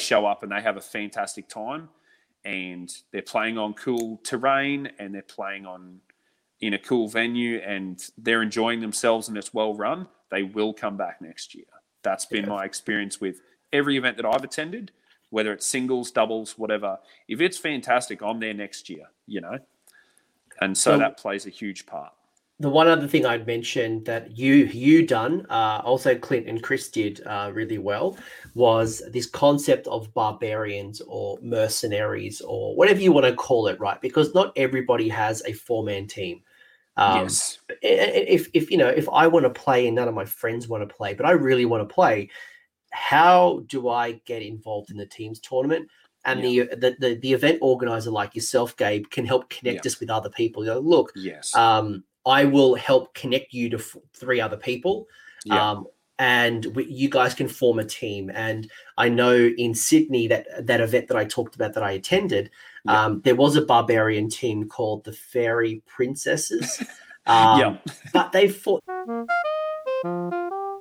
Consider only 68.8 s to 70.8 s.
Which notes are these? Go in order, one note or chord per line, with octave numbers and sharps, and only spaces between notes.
F#4
A#3
F5
D#5
C5
F3
F4
G4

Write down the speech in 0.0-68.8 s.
show up and they have a fantastic time and they're playing on cool terrain and they're playing on in a cool venue and they're enjoying themselves and it's well run, they will come back next year. That's been Yeah. my experience with every event that I've attended, whether it's singles, doubles, whatever. If it's fantastic, I'm there next year, you know? And so, So- that plays a huge part. The one other thing I'd mention that you you done, uh, also Clint and Chris did uh, really well, was this concept of barbarians or mercenaries or whatever you want to call it, right? Because not everybody has a four man team. Um, yes. If if you know if I want to play and none of my friends want to play, but I really want to play, how do I get involved in the teams tournament? And the, the the the event organizer like yourself, Gabe, can help connect Yeah. us with other people. You know, look, Yes. um, I will help connect you to f- three other people. yeah. Um, and we, you guys can form a team. And I know in Sydney that that event that I talked about that I attended, Yeah. um, there was a barbarian team called the Fairy Princesses. Um, yeah. but they've for,